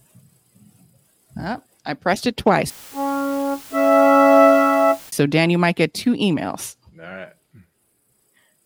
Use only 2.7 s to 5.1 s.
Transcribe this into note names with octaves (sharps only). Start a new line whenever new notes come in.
C#4
C#4 E5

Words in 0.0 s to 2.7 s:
Oh, I pressed it twice.